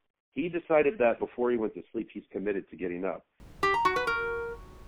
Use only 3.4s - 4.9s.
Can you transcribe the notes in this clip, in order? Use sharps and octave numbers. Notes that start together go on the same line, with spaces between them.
G4
A#5
F#4
B4
A#4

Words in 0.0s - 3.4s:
He decided that before he went to sleep, he's committed to getting up.